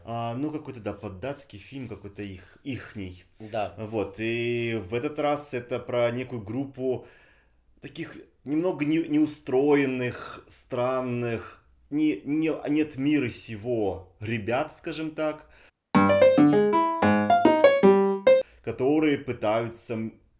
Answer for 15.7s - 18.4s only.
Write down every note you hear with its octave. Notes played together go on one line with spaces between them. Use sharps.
G2
D5
C5
D3
G#3
E4
G#2
F5
D#4
C#5
G3
C5